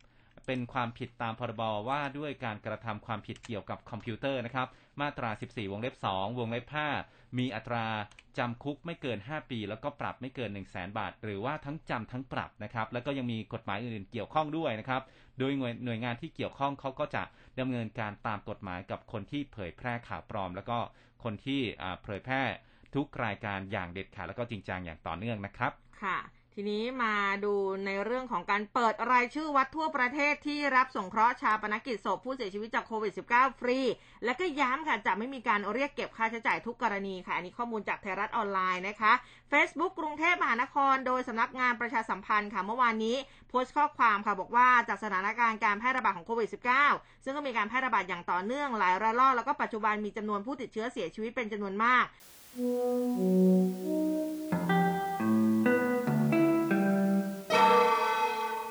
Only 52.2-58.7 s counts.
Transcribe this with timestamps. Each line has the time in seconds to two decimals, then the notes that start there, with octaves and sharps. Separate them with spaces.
52.57 B3
53.17 F#3
53.84 D#4
54.52 F2
54.69 G4
55.20 A2
55.66 B3
56.07 D2
56.32 E4
56.71 G3
57.50 A3 A4 D#5